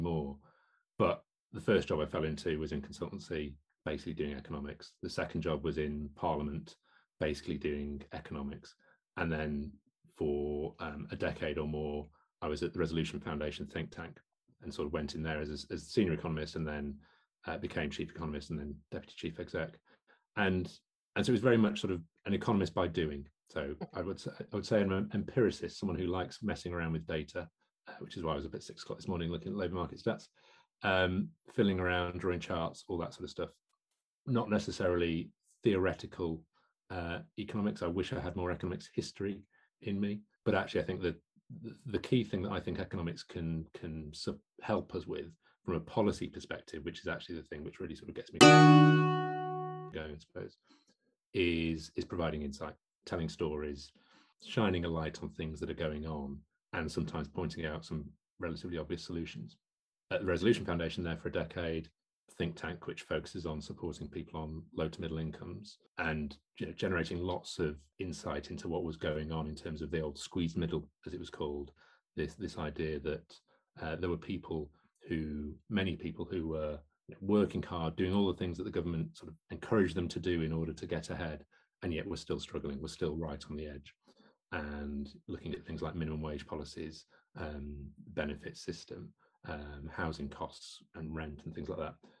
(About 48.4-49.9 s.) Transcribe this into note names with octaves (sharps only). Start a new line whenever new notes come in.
D#3 D4 F#4